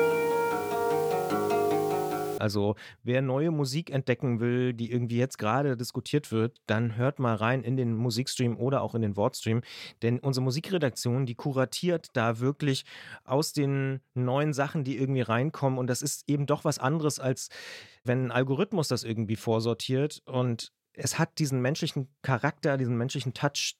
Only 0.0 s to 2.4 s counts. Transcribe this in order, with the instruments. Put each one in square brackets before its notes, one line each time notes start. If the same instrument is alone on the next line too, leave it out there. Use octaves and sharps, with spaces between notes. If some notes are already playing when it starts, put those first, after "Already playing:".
Already playing: [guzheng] E3 C#4 [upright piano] A#4
[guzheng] A3
C#4
G#2
A#3
D#3
F#3
G#2
A#3
D#3
F#3
G#2